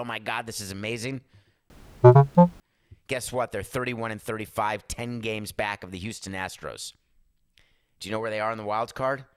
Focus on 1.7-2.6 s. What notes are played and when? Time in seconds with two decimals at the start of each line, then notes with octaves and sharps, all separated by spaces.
2.04 B2
2.15 C#3
2.37 F3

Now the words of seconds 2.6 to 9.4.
Guess what? They're 31 and 35, 10 games back of the Houston Astros. Do you know where they are in the wild card?